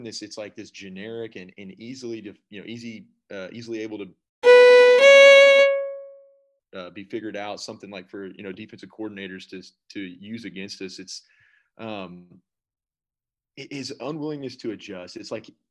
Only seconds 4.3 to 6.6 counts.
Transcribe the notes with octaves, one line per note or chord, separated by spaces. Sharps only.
B4
C#5